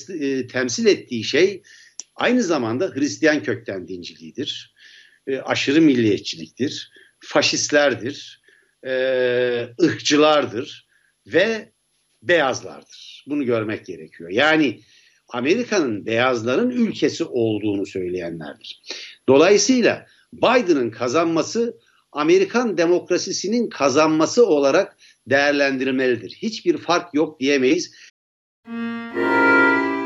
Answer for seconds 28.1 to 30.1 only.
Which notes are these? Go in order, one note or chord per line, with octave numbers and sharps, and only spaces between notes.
A#3
G#2 C#4 E4 F4 G4 A#4